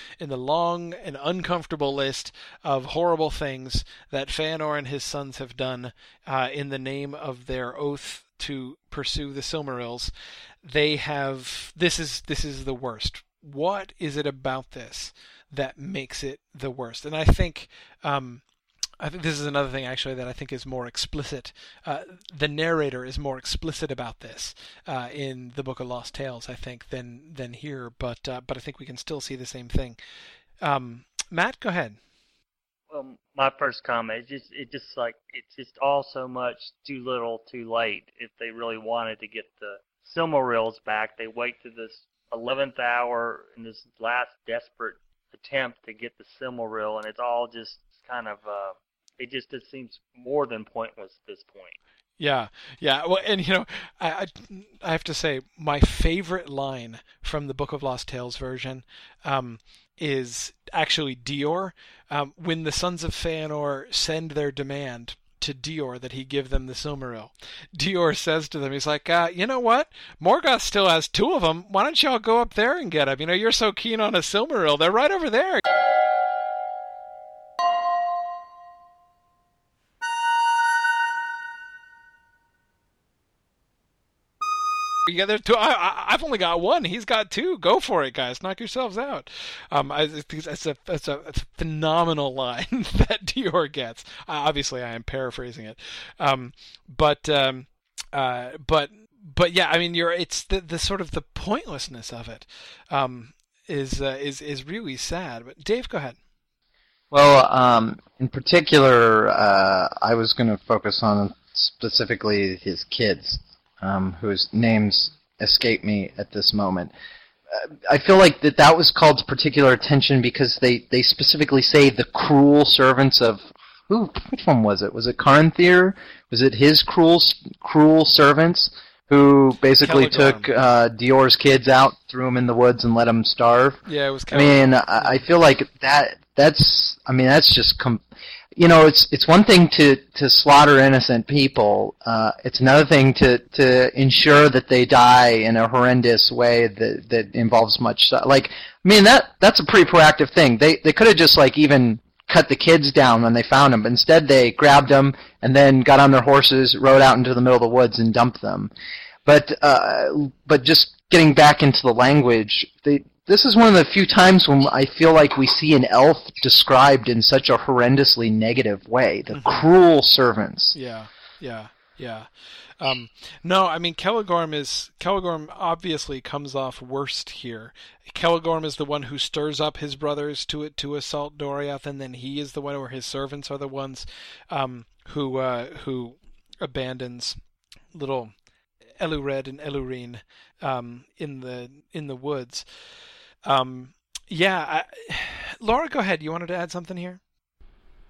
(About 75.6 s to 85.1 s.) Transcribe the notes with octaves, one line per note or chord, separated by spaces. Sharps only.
C#5 D#5 F#5 G5 F6
F5 C6
A#5 F#6
D#6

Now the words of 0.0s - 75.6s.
In the long and uncomfortable list of horrible things that Feanor and his sons have done uh, in the name of their oath to pursue the Silmarils, they have this is this is the worst. What is it about this that makes it the worst? And I think. Um, I think this is another thing actually that I think is more explicit. Uh, the narrator is more explicit about this uh, in the Book of Lost Tales, I think, than than here. But uh, but I think we can still see the same thing. Um, Matt, go ahead. Well, my first comment is just it just like it's just all so much too little, too late. If they really wanted to get the Silmarils back, they wait to this eleventh hour in this last desperate attempt to get the Silmaril, and it's all just kind of uh, it just it seems more than pointless at this point. Yeah, yeah. Well, and you know, I, I, have to say my favorite line from the Book of Lost Tales version um, is actually Dior um, when the sons of Feanor send their demand to Dior that he give them the Silmaril. Dior says to them, he's like, uh, you know what? Morgoth still has two of them. Why don't y'all go up there and get them? You know, you're so keen on a Silmaril. They're right over there.